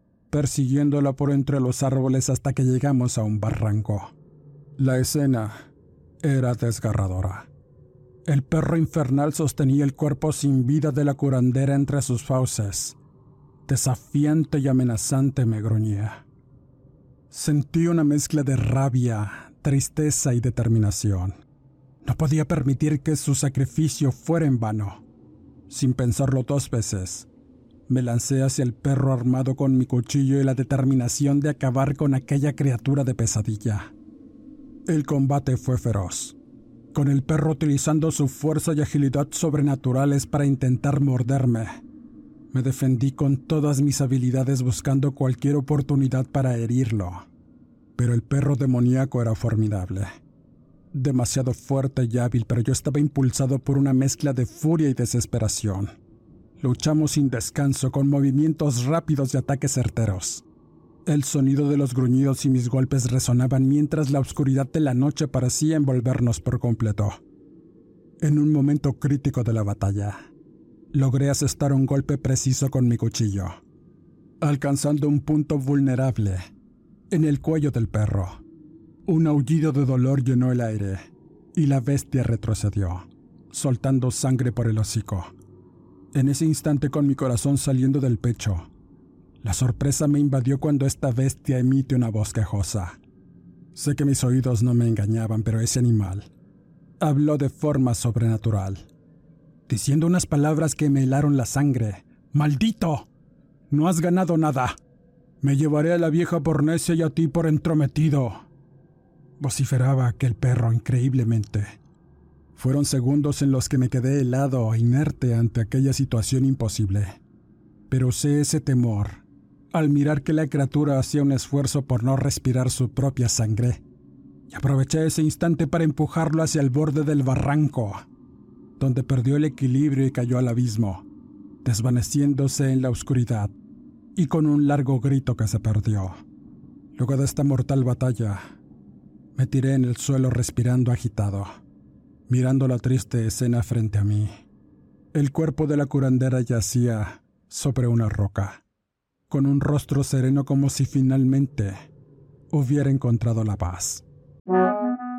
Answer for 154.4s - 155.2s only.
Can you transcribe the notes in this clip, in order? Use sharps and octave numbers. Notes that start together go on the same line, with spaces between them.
F#3 B3
G#3
B3
B3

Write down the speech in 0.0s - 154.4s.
persiguiéndola por entre los árboles hasta que llegamos a un barranco. La escena era desgarradora. El perro infernal sostenía el cuerpo sin vida de la curandera entre sus fauces. Desafiante y amenazante me gruñía. Sentí una mezcla de rabia, tristeza y determinación. No podía permitir que su sacrificio fuera en vano. Sin pensarlo dos veces, me lancé hacia el perro armado con mi cuchillo y la determinación de acabar con aquella criatura de pesadilla. El combate fue feroz con el perro utilizando su fuerza y agilidad sobrenaturales para intentar morderme. Me defendí con todas mis habilidades buscando cualquier oportunidad para herirlo. Pero el perro demoníaco era formidable. Demasiado fuerte y hábil, pero yo estaba impulsado por una mezcla de furia y desesperación. Luchamos sin descanso con movimientos rápidos y ataques certeros. El sonido de los gruñidos y mis golpes resonaban mientras la oscuridad de la noche parecía envolvernos por completo. En un momento crítico de la batalla, logré asestar un golpe preciso con mi cuchillo, alcanzando un punto vulnerable en el cuello del perro. Un aullido de dolor llenó el aire y la bestia retrocedió, soltando sangre por el hocico. En ese instante con mi corazón saliendo del pecho, la sorpresa me invadió cuando esta bestia emite una voz quejosa. Sé que mis oídos no me engañaban, pero ese animal habló de forma sobrenatural, diciendo unas palabras que me helaron la sangre. ¡Maldito! No has ganado nada. Me llevaré a la vieja por necia y a ti por entrometido. Vociferaba aquel perro increíblemente. Fueron segundos en los que me quedé helado e inerte ante aquella situación imposible. Pero usé ese temor al mirar que la criatura hacía un esfuerzo por no respirar su propia sangre, y aproveché ese instante para empujarlo hacia el borde del barranco, donde perdió el equilibrio y cayó al abismo, desvaneciéndose en la oscuridad y con un largo grito que se perdió. Luego de esta mortal batalla, me tiré en el suelo respirando agitado, mirando la triste escena frente a mí. El cuerpo de la curandera yacía sobre una roca con un rostro sereno como si finalmente hubiera encontrado la paz.